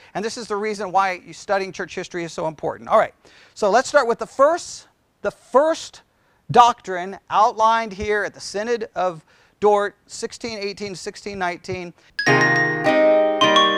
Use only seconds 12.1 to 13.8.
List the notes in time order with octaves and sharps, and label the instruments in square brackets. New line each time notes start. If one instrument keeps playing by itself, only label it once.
[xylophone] G#6
[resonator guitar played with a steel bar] C3 D#3 A#3 F4 G#4 [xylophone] A#6
[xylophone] A#6
A#6
[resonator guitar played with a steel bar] G#3 C4 D#4 G4
[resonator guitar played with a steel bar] G3 A#3 D#4 [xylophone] C6
[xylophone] C#6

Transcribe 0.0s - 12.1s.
And this is the reason why you studying church history is so important. All right. So let's start with the first the first doctrine outlined here at the Synod of Dort 1618 1619.